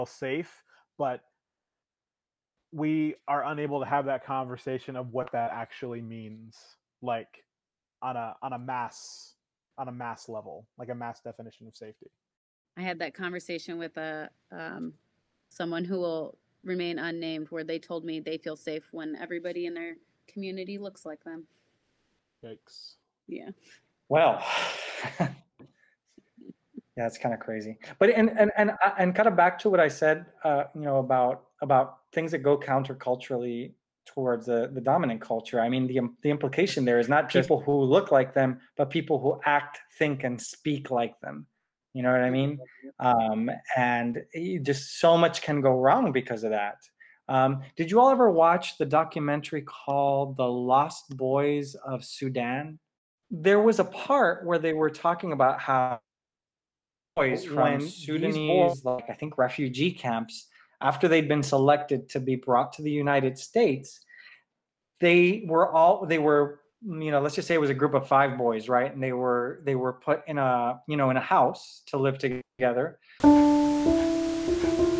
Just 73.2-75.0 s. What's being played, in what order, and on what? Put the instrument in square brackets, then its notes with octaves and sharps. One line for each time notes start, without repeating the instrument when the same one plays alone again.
[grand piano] D4
E4
F4
E4
F4